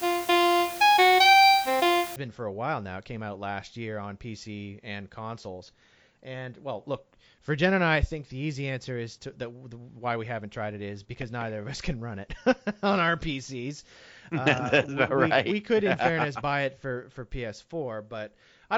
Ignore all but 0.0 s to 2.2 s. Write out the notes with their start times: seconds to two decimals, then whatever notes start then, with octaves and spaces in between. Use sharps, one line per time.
0.02 F4
0.29 F4
0.81 G#5
0.98 F#4
1.20 G5
1.66 C4
1.82 F4